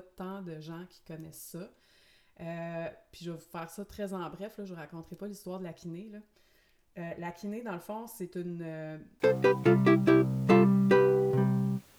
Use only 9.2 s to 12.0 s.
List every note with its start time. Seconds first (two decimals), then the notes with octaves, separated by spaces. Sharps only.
9.23 C2 A4 C5
9.44 G4 B4
9.65 C3 G3 F4 A4
9.86 E4 G4
10.07 C2 E4 G4
10.49 C3 G3 F4 A4
10.91 C2 G4 B4
11.33 C3 G3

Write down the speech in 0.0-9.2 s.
tant de gens qui connaissent ça. Euh, puis je vais vous faire ça très en bref, là, je ne raconterai pas l'histoire de la kiné. Euh, la kiné, dans le fond, c'est une,